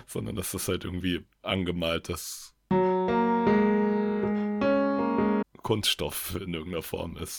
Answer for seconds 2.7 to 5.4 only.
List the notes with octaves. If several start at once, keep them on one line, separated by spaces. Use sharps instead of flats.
F#3
A#3
G#3
G#3
C#4
A#3
G#3